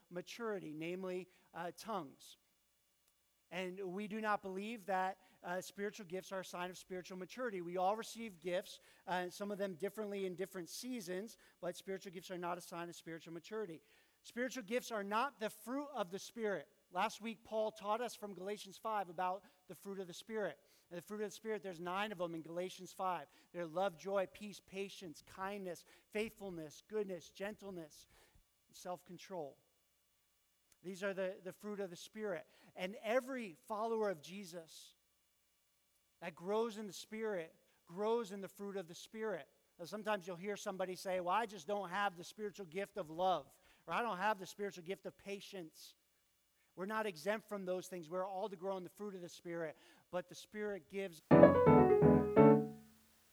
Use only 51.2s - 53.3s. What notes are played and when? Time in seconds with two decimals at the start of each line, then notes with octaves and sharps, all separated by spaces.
51.31 F#2 C#3 E3 B3 D4 D5
51.43 C#5
51.55 B4
51.66 E2 D3 G#3 B3 A4
51.78 F#4
51.90 G#4
52.02 E2 D3 G#3 B3
52.36 D3 A3 C#4 A4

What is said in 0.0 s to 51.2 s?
maturity, namely uh, tongues. And we do not believe that uh, spiritual gifts are a sign of spiritual maturity. We all receive gifts, uh, some of them differently in different seasons, but spiritual gifts are not a sign of spiritual maturity. Spiritual gifts are not the fruit of the Spirit. Last week, Paul taught us from Galatians 5 about the fruit of the Spirit. And the fruit of the Spirit, there's nine of them in Galatians 5. They're love, joy, peace, patience, kindness, faithfulness, goodness, gentleness, self control. These are the, the fruit of the Spirit. And every follower of Jesus that grows in the Spirit grows in the fruit of the Spirit. Now, sometimes you'll hear somebody say, Well, I just don't have the spiritual gift of love, or I don't have the spiritual gift of patience. We're not exempt from those things. We're all to grow in the fruit of the Spirit, but the Spirit gives